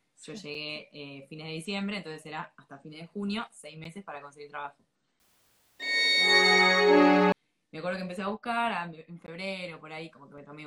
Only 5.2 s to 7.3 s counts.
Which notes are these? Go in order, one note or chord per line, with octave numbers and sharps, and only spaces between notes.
A#6 C#7
F#3 G#4
D4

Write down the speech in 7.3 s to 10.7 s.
Me acuerdo que empecé a buscar a- en febrero, por ahí, como que me tomé